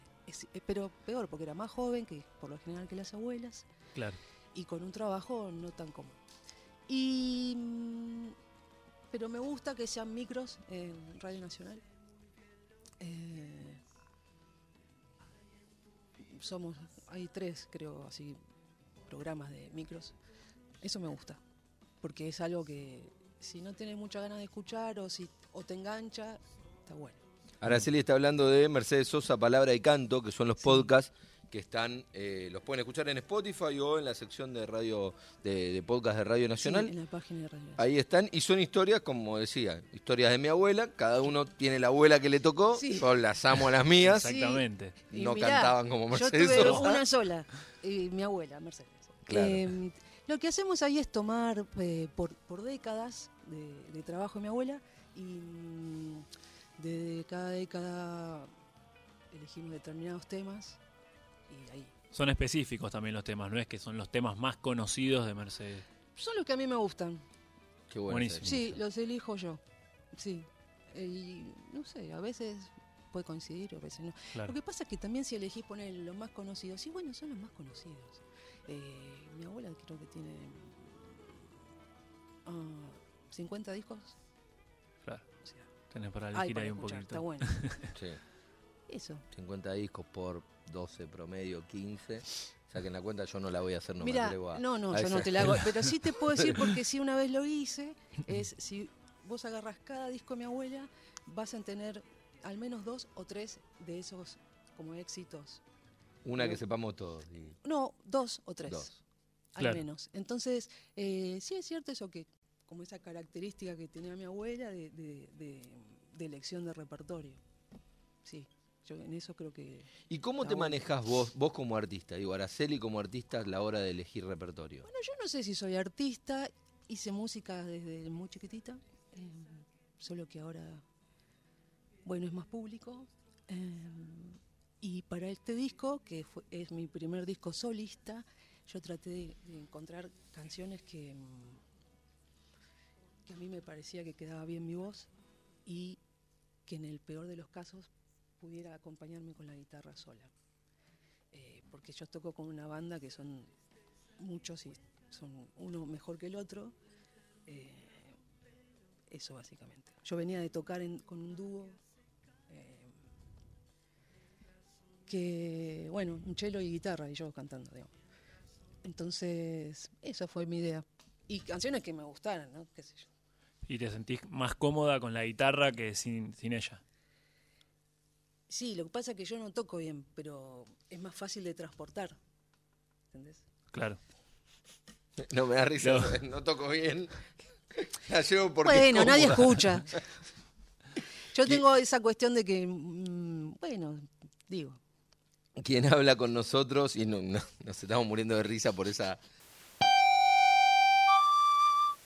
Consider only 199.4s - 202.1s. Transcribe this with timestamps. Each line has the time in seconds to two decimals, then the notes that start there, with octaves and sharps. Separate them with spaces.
199.82 F#5 G5
201.08 D6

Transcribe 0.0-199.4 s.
es- eh, pero peor, porque era más joven que por lo general que las abuelas Claro. y con un trabajo no tan común. Y, mm, pero me gusta que sean micros en Radio Nacional. Eh, somos, hay tres, creo, así, programas de micros. Eso me gusta, porque es algo que, si no tienes mucha ganas de escuchar o si o te engancha, está bueno. Araceli está hablando de Mercedes Sosa, Palabra y Canto, que son los podcasts que están, eh, los pueden escuchar en Spotify o en la sección de radio de, de podcast de Radio Nacional. Sí, en la página de Radio Nacional. Ahí están, y son historias, como decía, historias de mi abuela. Cada uno tiene la abuela que le tocó. Sí. Yo las amo a las mías. Exactamente. No mirá, cantaban como Yo Mercedes tuve Sosa. una sola, y mi abuela, Mercedes. Claro. Eh, lo que hacemos ahí es tomar eh, por, por décadas de, de trabajo de mi abuela y mm, de cada década elegimos determinados temas y ahí. Son específicos también los temas, no es que son los temas más conocidos de Mercedes. Son los que a mí me gustan. Qué bueno. Buenísimo. Sí, los elijo yo. Sí. Y no sé, a veces puede coincidir, a veces no. Claro. Lo que pasa es que también si elegís poner los más conocidos, sí, bueno, son los más conocidos. Eh, mi abuela creo que tiene ah, 50 discos. O sea, Tenés para elegir para ahí un poquito. está bueno. Sí. Eso. 50 discos por 12 promedio, 15. Saquen la cuenta, yo no la voy a hacer, no me Mira, atrevo a. no, no, a yo no te la hago, pero sí te puedo decir porque si una vez lo hice, es si vos agarras cada disco de mi abuela, vas a tener al menos dos o tres de esos como éxitos. Una que sepamos todos. y- No, dos o tres. Dos. Al Claro. menos. Entonces, eh, sí es cierto eso que, como esa característica que tenía mi abuela de, de- de- de elección de repertorio. Sí, yo en eso creo que. ¿Y cómo te manejas vos, vos como artista? Digo, Araceli como artista a la hora de elegir repertorio. Bueno, yo no sé si soy artista, hice música desde muy chiquitita, eh, solo que ahora, bueno, es más público. eh, y para este disco, que fue- es mi primer disco solista, yo traté de, de encontrar canciones que, mm, que a mí me parecía que quedaba bien mi voz y que en el peor de los casos pudiera acompañarme con la guitarra sola. Eh, porque yo toco con una banda que son muchos y son uno mejor que el otro. eh, eso básicamente. Yo venía de tocar en- con un dúo eh, que, bueno, un cello y guitarra y yo cantando, digamos. Entonces, esa fue mi idea. Y canciones que me gustaran, ¿no? ¿Qué sé yo? Y te sentís más cómoda con la guitarra que sin, sin ella. Sí, lo que pasa es que yo no toco bien, pero es más fácil de transportar. ¿Entendés? Claro. No me da risa, No. no, toco bien. La llevo porque. bueno, es nadie escucha. Yo tengo esa cuestión de que, mm, bueno, digo, Quien habla con nosotros y no- no- nos estamos muriendo de risa por esa